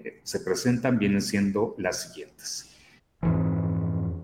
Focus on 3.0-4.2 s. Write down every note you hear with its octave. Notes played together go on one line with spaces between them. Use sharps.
F2 G#2 E3